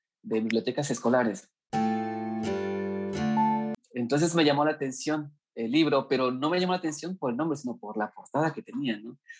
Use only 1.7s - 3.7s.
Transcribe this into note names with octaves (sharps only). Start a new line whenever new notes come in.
A2 A3 F4 A4 G5
G2 G3 D4 F4 A4
D3 A3 D4 F4 A4
A5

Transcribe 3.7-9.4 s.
Entonces me llamó la atención el libro, pero no me llamó la atención por el nombre, sino por la portada que tenía, ¿no?